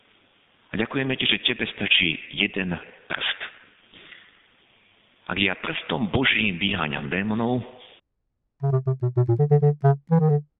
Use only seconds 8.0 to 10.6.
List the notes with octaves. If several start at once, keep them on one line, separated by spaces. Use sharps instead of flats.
C#3
C3
C3
B2
B2
A#2
D3
D3
D3
C#3
E3
D#3
D3